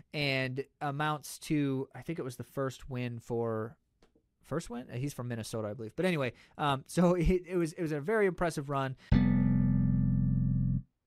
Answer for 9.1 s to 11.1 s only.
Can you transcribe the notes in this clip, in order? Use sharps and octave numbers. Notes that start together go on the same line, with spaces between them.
F1 G3 B3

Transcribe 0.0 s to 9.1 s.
and amounts to I think it was the first win for first win. He's from Minnesota, I believe. But anyway, um, so it, it, was it was a very impressive run.